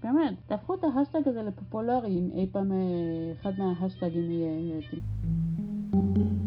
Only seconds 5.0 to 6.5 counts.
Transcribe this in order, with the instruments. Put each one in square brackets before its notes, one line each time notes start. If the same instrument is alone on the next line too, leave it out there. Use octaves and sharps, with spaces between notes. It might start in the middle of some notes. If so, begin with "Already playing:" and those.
Already playing: [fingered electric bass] G#1
E3
G#3
[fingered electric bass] F#2 [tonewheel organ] G3
[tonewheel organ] G#3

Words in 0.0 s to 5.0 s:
באמת, תהפכו את ההשטג הזה לפופולרי אם אי פעם אה, אחד מההשטגים יהיה,